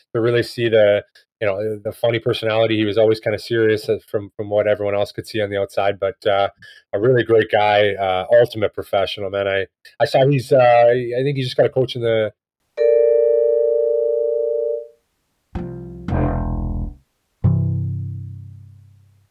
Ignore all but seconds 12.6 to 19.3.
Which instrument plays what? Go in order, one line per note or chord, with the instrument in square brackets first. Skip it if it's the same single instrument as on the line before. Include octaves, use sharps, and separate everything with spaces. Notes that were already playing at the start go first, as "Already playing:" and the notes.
[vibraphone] A4 A#4 D5
[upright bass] C2 F3
E1 C2
[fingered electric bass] G2 C3 E3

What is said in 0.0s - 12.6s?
to really see the you know the funny personality. He was always kind of serious uh, from from what everyone else could see on the outside. But uh, a really great guy, uh, ultimate professional man. I I saw he's uh, I think he just got a coach in the